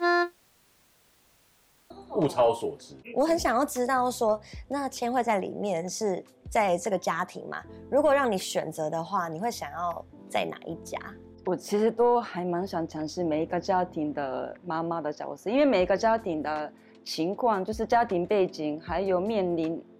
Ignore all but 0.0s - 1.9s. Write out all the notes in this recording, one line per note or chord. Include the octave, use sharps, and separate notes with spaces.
F4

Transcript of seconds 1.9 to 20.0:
物超所值。我很想要知道说，那千惠在里面是在这个家庭嘛？如果让你选择的话，你会想要在哪一家？我其实都还蛮想尝试每一个家庭的妈妈的角色，因为每一个家庭的情况，就是家庭背景，还有面临